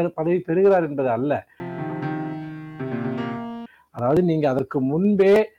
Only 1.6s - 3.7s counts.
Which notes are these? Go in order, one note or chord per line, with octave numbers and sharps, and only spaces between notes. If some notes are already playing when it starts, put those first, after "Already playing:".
Already playing: C3 F3
D#3
F3
D#3
C3
A#2
C3
A#3